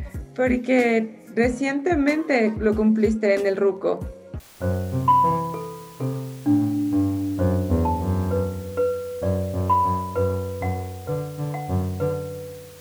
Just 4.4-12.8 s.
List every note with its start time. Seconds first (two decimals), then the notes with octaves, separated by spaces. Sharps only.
4.61 F#2 C5
4.92 C3
5.08 B5
5.24 E3
5.54 A4
6.00 C3 A4
6.46 A2 D4
6.92 G2 D4
7.39 F#2 C5
7.70 E2
7.85 A5
8.00 F#2
8.31 B4
8.77 B4
9.23 F#2 D5
9.54 F#2
9.69 B5
9.84 F#2
10.16 F#2 B4
10.62 F#2 F#5
11.07 D3 B4
11.38 D3
11.54 F#5
11.70 F#2
12.00 D3 B4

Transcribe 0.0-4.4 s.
Porque recientemente lo cumpliste en el Ruco